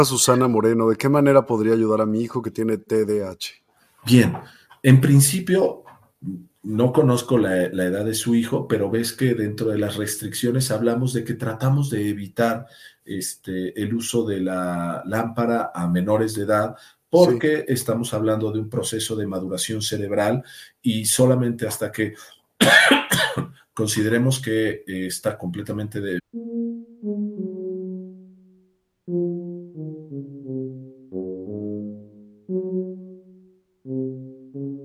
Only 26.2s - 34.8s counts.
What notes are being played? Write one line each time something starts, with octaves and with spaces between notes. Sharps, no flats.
A#3
G#3
F#3
F3
D#3
C#3
C3
F#2
G#2
F#3
C3
C#3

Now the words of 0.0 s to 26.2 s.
Susana Moreno, ¿de qué manera podría ayudar a mi hijo que tiene TDAH? Bien, en principio no conozco la, edad de su hijo, pero ves que dentro de las restricciones hablamos de que tratamos de evitar este, el uso de la lámpara a menores de edad porque estamos hablando de un proceso de maduración cerebral y solamente hasta que consideremos que eh, está completamente de